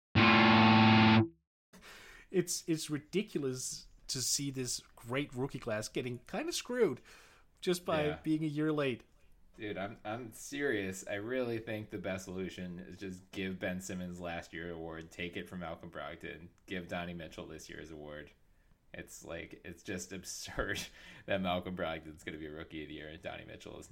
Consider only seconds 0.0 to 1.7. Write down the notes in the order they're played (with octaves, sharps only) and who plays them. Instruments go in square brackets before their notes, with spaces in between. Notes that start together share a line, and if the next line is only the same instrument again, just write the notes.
[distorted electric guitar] A2 F4